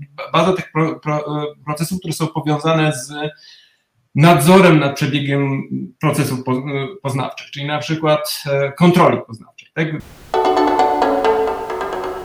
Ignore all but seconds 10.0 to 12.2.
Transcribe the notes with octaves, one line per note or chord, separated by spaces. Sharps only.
F#4 A4
D4 F#4
F#4 A4
F#4 A4
D4 F#4
A3 C#4
A3
G3
F#3
G3
F#3
F#3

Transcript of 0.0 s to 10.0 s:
baza tych pro, pro, procesów, które są powiązane z nadzorem nad przebiegiem procesów poznawczych, czyli na przykład e, kontroli poznawczej, tak?